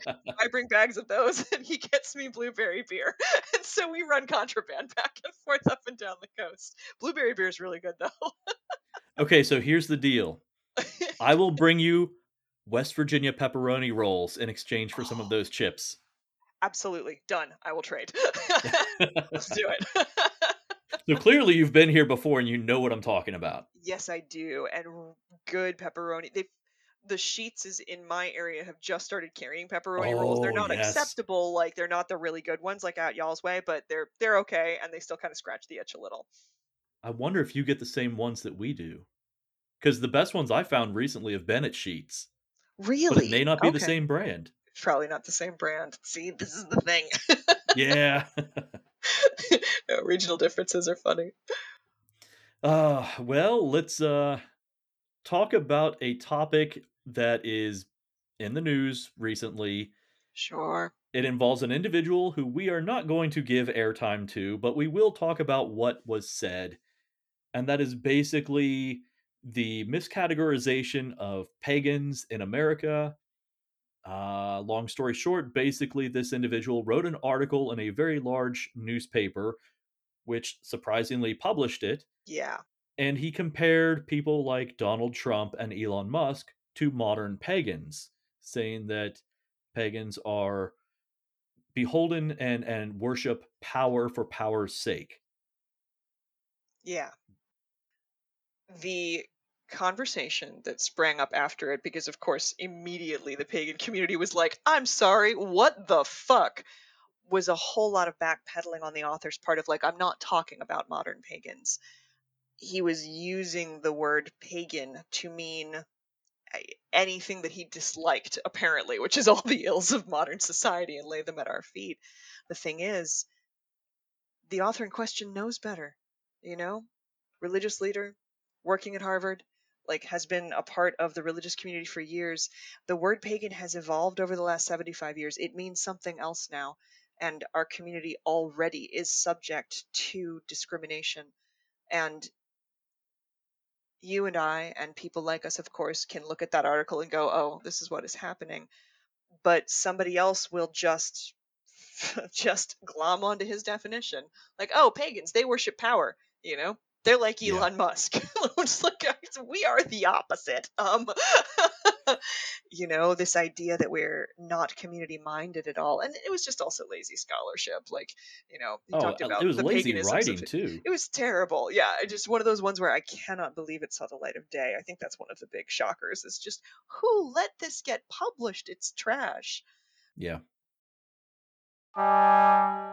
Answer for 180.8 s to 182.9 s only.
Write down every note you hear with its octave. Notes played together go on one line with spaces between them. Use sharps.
G3 D#5 G#5 A5 D6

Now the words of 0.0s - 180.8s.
I bring bags of those, and he gets me blueberry beer. And so we run contraband back and forth up and down the coast. Blueberry beer is really good, though. Okay, so here's the deal. I will bring you West Virginia pepperoni rolls in exchange for some of those chips. Absolutely done. I will trade. Let's do it. So clearly you've been here before and you know what I'm talking about. Yes, I do. And good pepperoni. They the Sheetz is in my area have just started carrying pepperoni rolls. They're Oh, not yes. acceptable, like they're not the really good ones like out y'all's way, but they're they're okay and they still kind of scratch the itch a little. I wonder if you get the same ones that we do. Because the best ones I found recently have been at Sheetz, Really? but it may not be the same brand. Probably not the same brand. See, this is the thing. Yeah. Uh, Regional differences are funny. Uh, well, let's uh, talk about a topic that is in the news recently. Sure. It involves an individual who we are not going to give airtime to, but we will talk about what was said. And that is basically the miscategorization of pagans in America. Uh, long story short, basically, this individual wrote an article in a very large newspaper, which surprisingly published it. Yeah. And he compared people like Donald Trump and Elon Musk to modern pagans, saying that pagans are beholden and, and worship power for power's sake. Yeah. The conversation that sprang up after it, because of course, immediately the pagan community was like, I'm sorry, what the fuck? Was a whole lot of backpedaling on the author's part of like, I'm not talking about modern pagans. He was using the word pagan to mean anything that he disliked, apparently, which is all the ills of modern society and lay them at our feet. The thing is, the author in question knows better, you know? Religious leader, working at Harvard, like has been a part of the religious community for years. The word pagan has evolved over the last 75 years. It means something else now, and our community already is subject to discrimination. And you and I, and people like us, of course, can look at that article and go, oh, this is what is happening. But somebody else will just just glom onto his definition. Like, oh, pagans, they worship power, you know? They're like Yeah. Elon Musk. just like we are the opposite. Um you know, this idea that we're not community minded at all. And it was just also lazy scholarship. Like, you know, he Oh, talked uh, about it was the lazy writing of too. it was terrible. Yeah, just one of those ones where I cannot believe it saw the light of day. I think that's one of the big shockers. Is just who let this get published? It's trash. Yeah.